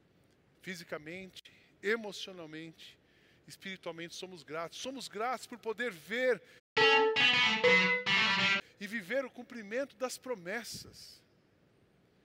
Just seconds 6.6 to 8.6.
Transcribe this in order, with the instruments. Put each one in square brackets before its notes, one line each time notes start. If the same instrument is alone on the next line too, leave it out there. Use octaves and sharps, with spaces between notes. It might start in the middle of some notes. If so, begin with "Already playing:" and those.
[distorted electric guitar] C#4 [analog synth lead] A4
[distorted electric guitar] C#4
B3
B3
A3
[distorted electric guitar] F#3 [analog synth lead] B4
[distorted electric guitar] G3
A3
G3
G3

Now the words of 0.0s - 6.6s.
Fisicamente, emocionalmente, espiritualmente, somos gratos. Somos gratos por poder ver